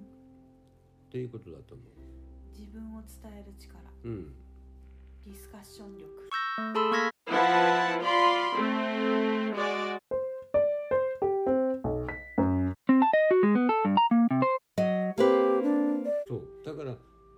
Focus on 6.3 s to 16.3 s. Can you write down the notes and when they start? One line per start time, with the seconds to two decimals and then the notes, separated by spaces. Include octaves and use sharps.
6.32 C#6 E6 G6 A#6
6.58 A3
6.75 G#4 A4 A5 B5 C6 E6
6.92 A#3 C#6 F6 G#6 A#6 B6
7.29 F3 E4 B4 F#5 A5
8.03 F4 D5 B5 C6
8.55 A3 C4
9.55 G#3 F#4 D5
10.11 C5
10.54 D5
10.91 C5
11.22 G4
11.46 C4
11.84 B1
12.09 B6
12.38 F#2
12.89 C4
13.02 A5
13.13 D#5
13.31 F#4
13.43 G#3
13.55 B3
13.69 A4
13.85 G2
13.97 A#5
14.11 A#3
14.31 C3
14.42 C5
14.77 F#3 D#5
15.18 A#3 C4 G4 B4
15.63 D4
16.05 D5